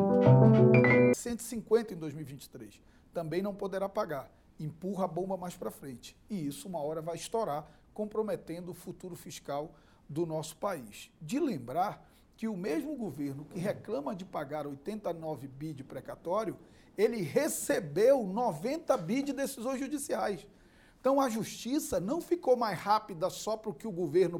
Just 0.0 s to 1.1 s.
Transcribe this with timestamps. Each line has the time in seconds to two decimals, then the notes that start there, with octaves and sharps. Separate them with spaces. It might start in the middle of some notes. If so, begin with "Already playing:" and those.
Already playing: G3
0.09 B3
0.26 C3
0.42 A3
0.58 B2
0.74 B3 D7
0.84 B6
0.90 B3 C7